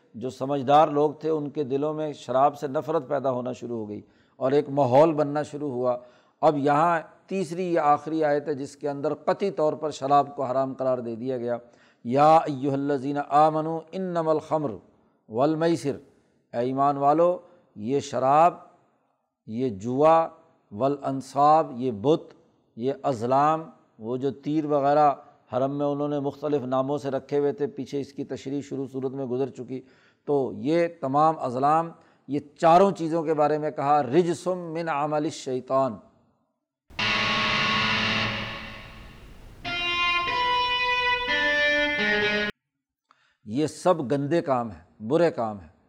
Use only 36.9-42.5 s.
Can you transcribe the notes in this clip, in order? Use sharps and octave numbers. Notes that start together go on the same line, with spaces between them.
A2 G#3
F4
B4
D4
G#3
G#3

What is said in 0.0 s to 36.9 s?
جو سمجھدار لوگ تھے، ان کے دلوں میں شراب سے نفرت پیدا ہونا شروع ہو گئی اور ایک ماحول بننا شروع ہوا۔ اب یہاں تیسری یا آخری آیت ہے، جس کے اندر قطعی طور پر شراب کو حرام قرار دے دیا گیا۔ یا ایو الزین آمن ان نم الخمر ولمسر اے ایمان والو، یہ شراب، یہ جوا ولانصاب یہ بت، یہ اضلام وہ جو تیر وغیرہ حرم میں انہوں نے مختلف ناموں سے رکھے ہوئے تھے، پیچھے اس کی تشریح شروع صورت میں گزر چکی۔ تو یہ تمام اضلام یہ چاروں چیزوں کے بارے میں کہا رج سم من عمل شیطان